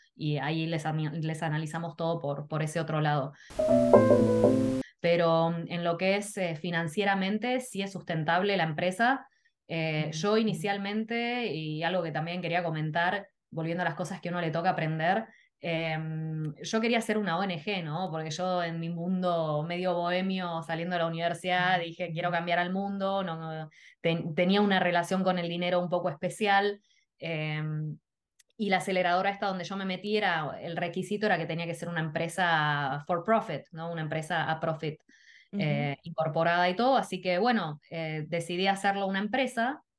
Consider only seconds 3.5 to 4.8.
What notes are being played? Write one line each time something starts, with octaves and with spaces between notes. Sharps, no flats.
D#5
B2 D5 E5
A2 C5
B4 C#5
A2
B4
C3 C5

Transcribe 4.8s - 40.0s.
Pero mm, en lo que es eh, financieramente, sí es sustentable la empresa. Eh, yo inicialmente, y algo que también quería comentar, volviendo a las cosas que uno le toca aprender, em, yo quería ser una ONG, ¿no? Porque yo en mi mundo medio bohemio, saliendo de la universidad, dije, quiero cambiar al mundo, no, tenía una relación con el dinero un poco especial. Em, y la aceleradora esta donde yo me metí era, el requisito era que tenía que ser una empresa for profit, ¿no? Una empresa a profit eh, incorporada y todo. Así que bueno, eh, decidí hacerlo una empresa